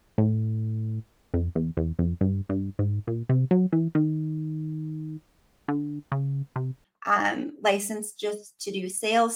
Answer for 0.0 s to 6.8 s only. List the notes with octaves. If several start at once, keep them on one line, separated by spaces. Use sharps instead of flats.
A2
F2
E2
E2
F2
G2
G2
G#2
A#2
C3
F#3
E3
D#3
D3
C#3
C3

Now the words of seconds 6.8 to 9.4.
um, licensed just to do sales,